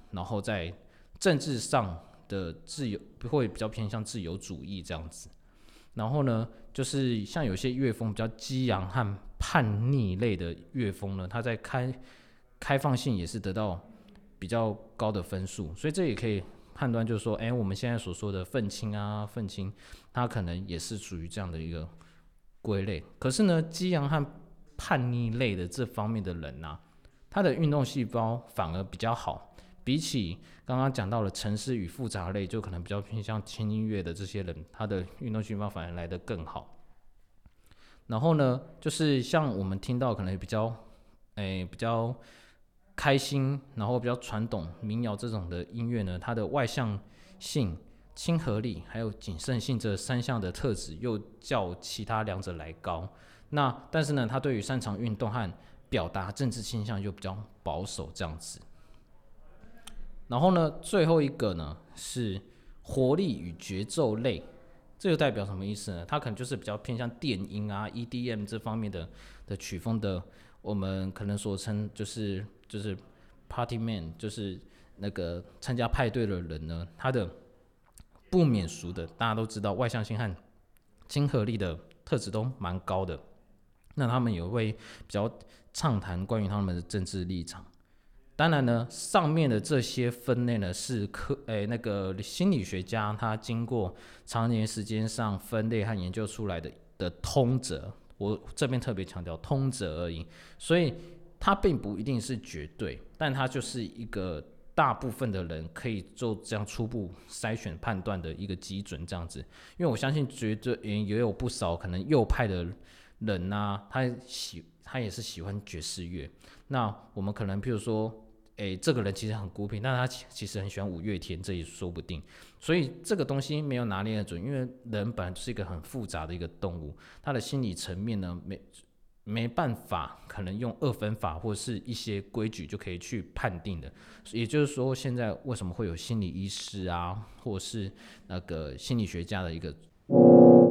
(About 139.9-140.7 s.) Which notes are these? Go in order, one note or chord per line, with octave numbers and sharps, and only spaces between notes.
A#2 C#3 F3 B3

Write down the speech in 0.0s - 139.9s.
然后在政治上的自由会比较偏向自由主义这样子。然后呢，就是像有些乐风比较激昂和叛逆类的乐风呢，它在开开放性也是得到。比较高的分数，所以这也可以判断，就是说，哎，我们现在所说的愤青啊，愤青，他可能也是属于这样的一个归类。可是呢，激昂和叛逆类的这方面的人呐，他的运动细胞反而比较好，比起刚刚讲到了城市与复杂类，就可能比较偏向轻音乐的这些人，他的运动细胞反而来得更好。然后呢，就是像我们听到可能比较，哎，比较。开心，然后比较传统民谣这种的音乐呢，它的外向性、亲和力还有谨慎性这三项的特质又较其他两者来高。那但是呢，它对于擅长运动和表达政治倾向又比较保守这样子。然后呢，最后一个呢是活力与节奏类，这就代表什么意思呢？它可能就是比较偏向电音啊、EDM 这方面的 的曲风的，我们可能所称就是。就是 party man，就是 那个参加派对的人呢，他的不免俗的，大家都知道外向性和亲和力的特质都蛮高的。那他们也会比较畅谈关于他们的政治立场。当然呢，上面的这些分类呢，是科诶那个心理学家他经过长年时间上分类和研究出来的的通则。我这边特别强调通则而已，所以。它并不一定是绝对，但它就是一个大部分的人可以做这样初步筛选判断的一个基准，这样子。因为我相信，绝对也也有不少可能右派的人呐，他喜他也是喜欢爵士乐。那我们可能譬如说，诶，这个人其实很孤僻，但他其实很喜欢五月天，这也说不定。所以这个东西没有拿捏的准，因为人本来是一个很复杂的一个动物，他的心理层面呢没。没办法，可能用二分法或是一些规矩就可以去判定的。也就是说，现在为什么会有心理医师啊，或是那个心理学家的一个